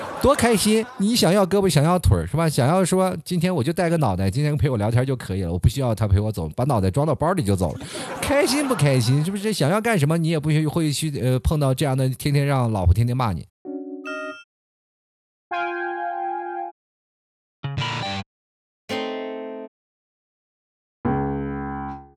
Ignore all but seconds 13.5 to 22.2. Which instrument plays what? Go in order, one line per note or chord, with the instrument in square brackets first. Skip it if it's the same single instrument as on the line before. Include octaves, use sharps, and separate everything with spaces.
[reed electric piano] C#4 D4 F#4
[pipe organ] D#5 [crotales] F6 E7
[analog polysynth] F4 F5 G5 G#5
[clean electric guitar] C#3
[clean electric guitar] A#2 B5 [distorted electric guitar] D3 A#4
[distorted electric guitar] G2 G5 [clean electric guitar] D5
[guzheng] A3 C4 D#4 C6
[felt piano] C#2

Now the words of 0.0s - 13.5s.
多开心！你想要胳膊，想要腿，是吧？想要说今天我就带个脑袋，今天陪我聊天就可以了，我不需要他陪我走，把脑袋装到包里就走了，开心不开心？是不是？想要干什么，你也不会去呃碰到这样的，天天让老婆天天骂你。